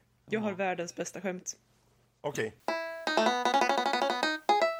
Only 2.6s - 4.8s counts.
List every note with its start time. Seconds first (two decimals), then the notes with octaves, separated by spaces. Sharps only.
2.68 E4
3.07 D#4
3.17 A3
3.26 B3
3.45 B3
3.54 C#4
3.61 B3
3.69 C#4
3.78 B3
3.86 C#4
3.93 B3
4.02 C#4
4.10 B3
4.23 D#4
4.49 G#4
4.62 E5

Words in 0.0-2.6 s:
Jag har världens bästa skämt. Okej.